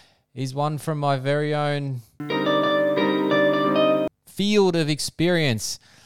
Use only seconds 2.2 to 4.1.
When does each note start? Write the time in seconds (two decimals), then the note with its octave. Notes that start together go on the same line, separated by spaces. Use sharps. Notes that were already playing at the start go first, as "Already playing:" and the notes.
Already playing: D3
2.30 G3 C4 D#4 A#4
2.46 D5
2.63 D3 D5
2.97 G3 C4 D#4 A#4
3.31 D3 D5
3.54 D5
3.64 G3 C4 D#4
3.76 D#5